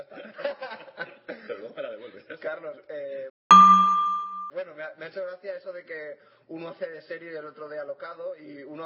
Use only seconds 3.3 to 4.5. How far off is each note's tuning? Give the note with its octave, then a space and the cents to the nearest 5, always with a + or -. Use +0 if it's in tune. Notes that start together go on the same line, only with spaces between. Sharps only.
D6 +25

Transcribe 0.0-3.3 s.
está. Pero luego me la devuelves. Carlos, eh,